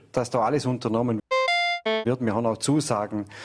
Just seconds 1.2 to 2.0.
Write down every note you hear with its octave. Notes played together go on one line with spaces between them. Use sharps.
C5
F5
A3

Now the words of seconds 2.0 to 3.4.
wird. Wir haben auch Zusagen,